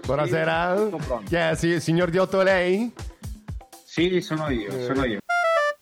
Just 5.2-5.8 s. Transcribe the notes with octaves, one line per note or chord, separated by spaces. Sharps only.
F5
E5
D5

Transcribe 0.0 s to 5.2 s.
Sì, Buonasera. Chi è? Sì, signor Diotto è lei? Sì, sono io, sono io.